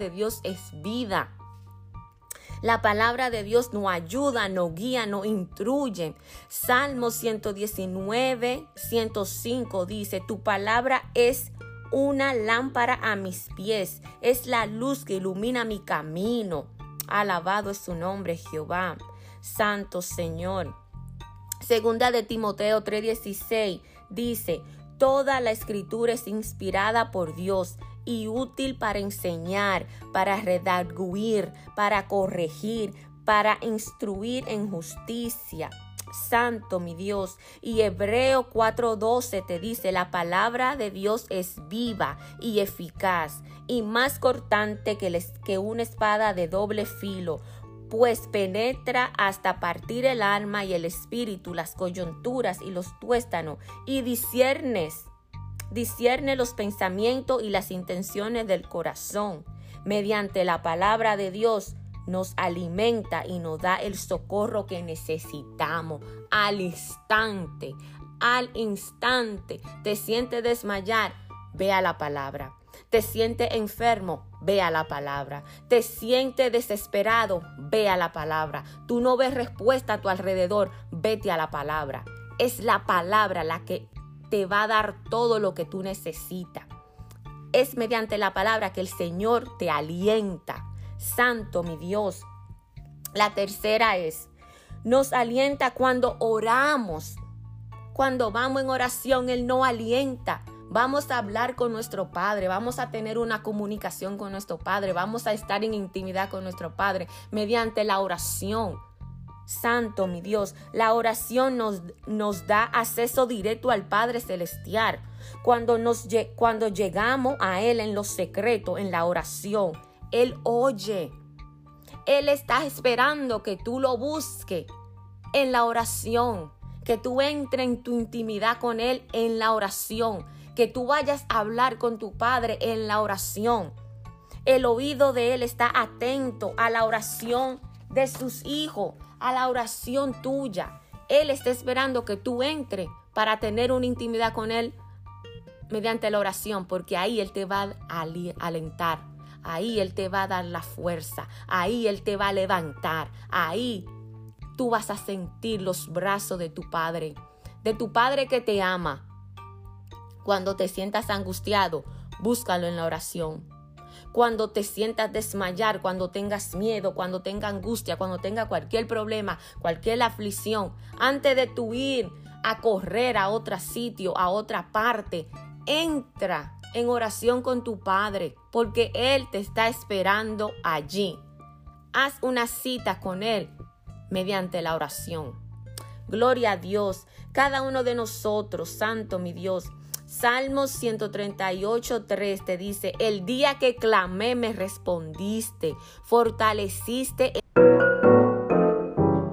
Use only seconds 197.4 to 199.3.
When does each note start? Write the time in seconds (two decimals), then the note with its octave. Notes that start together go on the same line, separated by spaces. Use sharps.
197.56 B2 F#3 B3 E4 B4
197.80 C5
198.03 A2 F#3 B3 D4 F#4 B4
198.50 F3 A3 C4 D#4 A#4
198.97 F#2 C#3 E3 G3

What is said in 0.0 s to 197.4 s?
de Dios es vida. La palabra de Dios nos ayuda, nos guía, nos instruye. Salmo 119, 105 dice, tu palabra es una lámpara a mis pies, es la luz que ilumina mi camino. Alabado es su nombre, Jehová. Santo Señor. Segunda de Timoteo 3:16 dice, Toda la escritura es inspirada por Dios y útil para enseñar, para redarguir, para corregir, para instruir en justicia. Santo mi Dios. Y Hebreo 4:12 te dice, la palabra de Dios es viva y eficaz y más cortante que, que una espada de doble filo, pues penetra hasta partir el alma y el espíritu, las coyunturas y los tuéstanos, y disiernes discierne los pensamientos y las intenciones del corazón. Mediante la palabra de Dios nos alimenta y nos da el socorro que necesitamos al instante, al instante. Te sientes desmayar, ve a la palabra. Te sientes enfermo, ve a la palabra. Te sientes desesperado, ve a la palabra. Tú no ves respuesta a tu alrededor, vete a la palabra. Es la palabra la que te va a dar todo lo que tú necesitas. Es mediante la palabra que el Señor te alienta. Santo mi Dios. La tercera es, nos alienta cuando oramos. Cuando vamos en oración, Él no alienta. Vamos a hablar con nuestro Padre, vamos a tener una comunicación con nuestro Padre, vamos a estar en intimidad con nuestro Padre mediante la oración. Santo, mi Dios, la oración nos, nos da acceso directo al Padre Celestial. Cuando, nos, cuando llegamos a Él en lo secreto, en la oración, Él oye. Él está esperando que tú lo busques en la oración, que tú entres en tu intimidad con Él en la oración, que tú vayas a hablar con tu Padre en la oración. El oído de Él está atento a la oración de sus hijos, a la oración tuya. Él está esperando que tú entres para tener una intimidad con Él mediante la oración, porque ahí Él te va a alentar, ahí Él te va a dar la fuerza, ahí Él te va a levantar, ahí tú vas a sentir los brazos de tu Padre, de tu Padre que te ama. Cuando te sientas angustiado, búscalo en la oración. Cuando te sientas desmayar, cuando tengas miedo, cuando tengas angustia, cuando tenga cualquier problema, cualquier aflicción, antes de tu ir a correr a otro sitio, a otra parte, entra en oración con tu Padre, porque Él te está esperando allí. Haz una cita con Él mediante la oración. Gloria a Dios, cada uno de nosotros, Santo mi Dios. Salmos 138, 3 te dice, el día que clamé me respondiste, fortaleciste